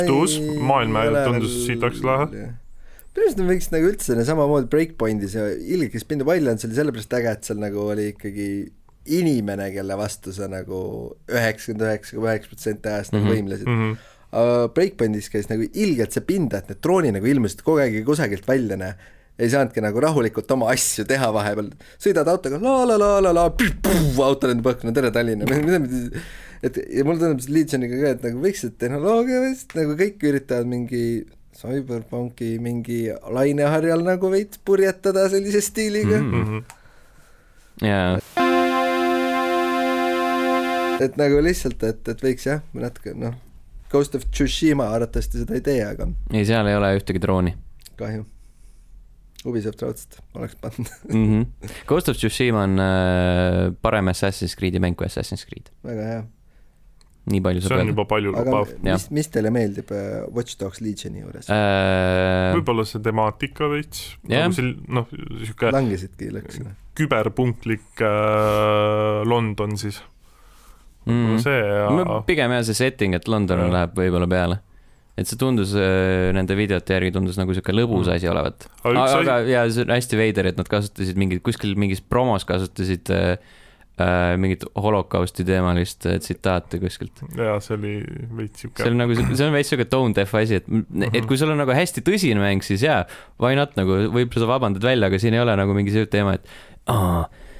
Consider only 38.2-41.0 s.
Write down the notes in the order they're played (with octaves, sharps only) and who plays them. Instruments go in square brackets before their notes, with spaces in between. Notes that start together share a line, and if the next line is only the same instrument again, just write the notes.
[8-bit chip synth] C4 F4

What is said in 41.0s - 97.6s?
et nagu lihtsalt, et, et võiks jah, natuke noh, Ghost of Tsushima arvatavasti seda ei tee, aga ei seal ei ole ühtegi drooni kahju. Ubisoft raudselt oleks pannud, mm. -hmm. Ghost of Tsushima on äh, parem Assassin's Creed'i mäng kui Assassin's Creed, väga hea. Nii palju see saab on öelda. juba palju lubav. mis, mis teile meeldib äh, Watch Dogs Legioni juures? Äh, võib-olla see temaatika veits, Jah. nagu see noh, niisugune langesidki lõksule? küberpunklik äh, London siis, mm, see ja pigem jah, see setting, et London Jah. läheb võib-olla peale. et see tundus äh, nende videote järgi tundus nagu sihuke lõbus Mm. asi olevat. aga aga, ja see on hästi veider, et nad kasutasid mingit, kuskil mingis promos kasutasid äh, äh, mingit holokausti teemalist äh, tsitaati kuskilt. jaa, see oli veits see niisugune on nagu, see on veits siuke tone deaf asi, et, et kui sul on nagu hästi tõsine mäng, siis jaa, why not nagu võib sa vabandad välja, aga siin ei ole nagu mingi see teema, et aa,